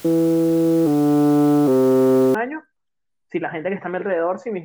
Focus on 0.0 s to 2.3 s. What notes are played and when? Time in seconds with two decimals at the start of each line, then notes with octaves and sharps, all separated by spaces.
0.05 E3
0.87 D3
1.68 C3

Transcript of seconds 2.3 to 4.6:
año si la gente que está a mi alrededor, si mis